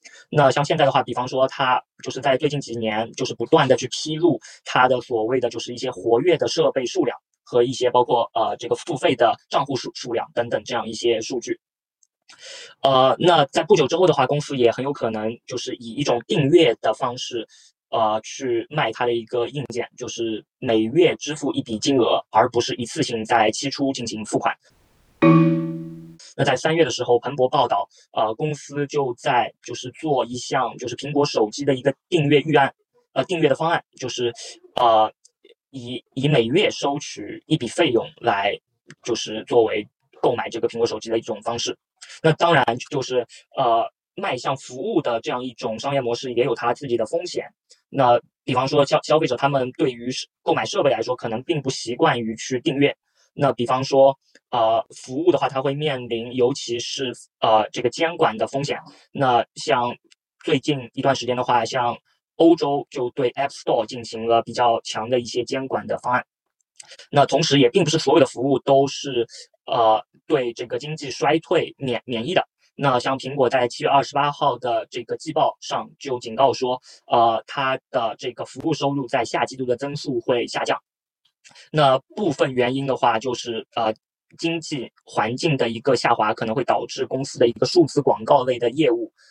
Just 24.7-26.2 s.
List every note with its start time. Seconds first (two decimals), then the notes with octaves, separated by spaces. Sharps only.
25.22 E3 B3 D#4 E4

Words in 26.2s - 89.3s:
那在三月的时候，彭博报道，呃，公司就在就是做一项就是苹果手机的一个订阅预案，呃，订阅的方案，就是呃，以以每月收取一笔费用来，就是作为购买这个苹果手机的一种方式。那当然就是呃。迈向服务的这样一种商业模式也有它自己的风险。那比方说消消费者他们对于购买设备来说，可能并不习惯于去订阅。那比方说呃服务的话，它会面临尤其是呃这个监管的风险。那像最近一段时间的话，像 欧洲就对 App Store 进行了比较强的一些监管的方案。那同时也并不是所有的服务都是呃对这个经济衰退免免疫的。那像苹果在七月二十八号的这个季报上就警告说，呃，它的这个服务收入在下季度的增速会下降。那部分原因的话，就是呃，经济环境的一个下滑可能会导致公司的一个数字广告类的业务，